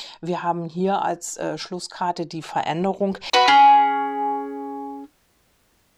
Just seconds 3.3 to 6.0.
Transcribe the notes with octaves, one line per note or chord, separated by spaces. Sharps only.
F#4 B4 B5
C#4 G#4